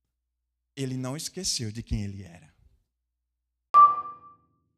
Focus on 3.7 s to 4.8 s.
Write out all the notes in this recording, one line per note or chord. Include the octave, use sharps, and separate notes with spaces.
D6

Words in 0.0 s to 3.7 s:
ele não esqueceu de quem ele era.